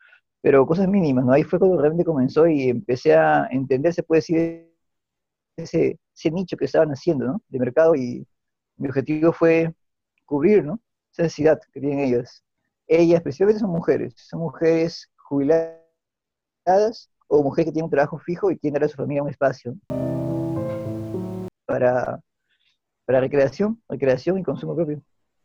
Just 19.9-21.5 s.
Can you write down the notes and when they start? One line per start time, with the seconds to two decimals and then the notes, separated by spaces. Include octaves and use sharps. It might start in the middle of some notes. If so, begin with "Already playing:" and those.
Already playing: E2 C3 G#3 D5 D#5
20.00 E3
20.14 D5
20.28 E3
20.56 A2 C5
20.85 A2
21.14 F#3